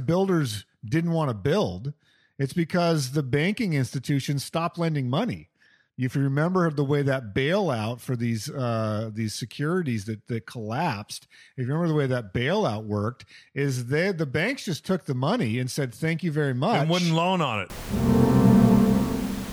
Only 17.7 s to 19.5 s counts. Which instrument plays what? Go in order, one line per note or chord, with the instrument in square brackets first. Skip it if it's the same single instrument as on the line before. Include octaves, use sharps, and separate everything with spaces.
[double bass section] F1 B1 G3 A3 A#3 C4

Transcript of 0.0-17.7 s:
builders didn't want to build; it's because the banking institutions stopped lending money if you remember the way that bailout for these uh, these securities that that collapsed, if you remember the way that bailout worked, is they the banks just took the money and said thank you very much and wouldn't loan on it.